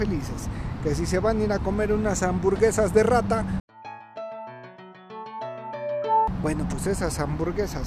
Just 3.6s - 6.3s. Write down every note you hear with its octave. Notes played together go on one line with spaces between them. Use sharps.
A2
A2 G#5
A2
A3 E5
A3
B2
F#3
F#3
F#3
A3
A3
B2 E5
A3
B2 D5
B2
A3 A4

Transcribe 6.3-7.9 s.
bueno, pues esas hamburguesas